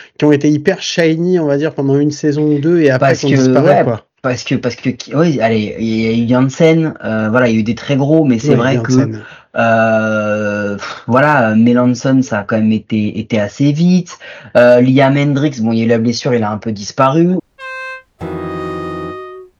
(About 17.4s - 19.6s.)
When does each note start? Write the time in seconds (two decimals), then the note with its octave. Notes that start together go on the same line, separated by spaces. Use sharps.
17.60 C5
18.21 F2 D#3 E3 F#4 D#5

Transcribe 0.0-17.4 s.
qui ont été hyper shiny, on va dire, pendant une saison ou deux et après qui ont disparu, quoi. Parce que, parce que, oui, allez, il y a eu Janssen, voilà, il y a eu des très gros, mais c'est vrai que euh, voilà, Melanson, ça a quand même été, été assez vite. Euh, Liam Hendricks, bon, il y a eu la blessure, il a un peu disparu.